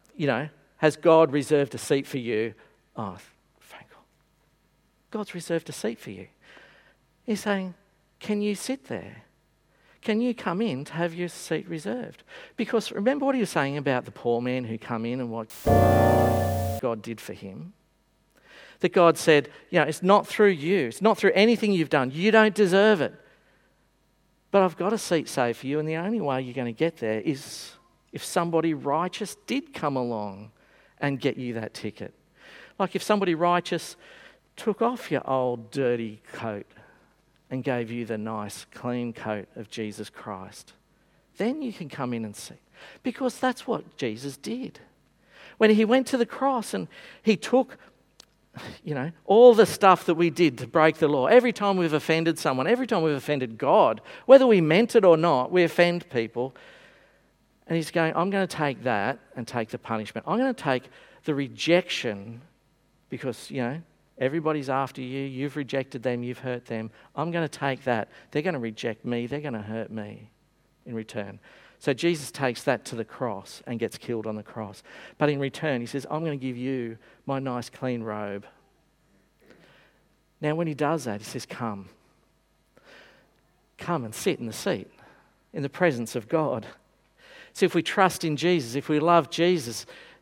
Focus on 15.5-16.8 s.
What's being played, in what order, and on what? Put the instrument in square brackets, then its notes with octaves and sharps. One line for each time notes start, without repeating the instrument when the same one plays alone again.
[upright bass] F#2 A3 [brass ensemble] B2 D#3 [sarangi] D4 [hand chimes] A4 C#5 F5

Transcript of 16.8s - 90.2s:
God did for him? that God said, you know, it's not through you, it's not through anything you've done. You don't deserve it. But I've got a seat saved for you, and the only way you're going to get there is if somebody righteous did come along and get you that ticket. Like if somebody righteous took off your old dirty coat and gave you the nice clean coat of Jesus Christ, then you can come in and see. Because that's what Jesus did. When he went to the cross and he took you know, all the stuff that we did to break the law, every time we've offended someone, every time we've offended God, whether we meant it or not, we offend people. And he's going, I'm going to take that and take the punishment. I'm going to take the rejection because, you know, everybody's after you. You've rejected them, you've hurt them. I'm going to take that. They're going to reject me, they're going to hurt me in return. So Jesus takes that to the cross and gets killed on the cross. But in return, he says, I'm going to give you my nice clean robe. Now, when he does that, he says, Come. Come and sit in the seat in the presence of God. So, if we trust in Jesus, if we love Jesus,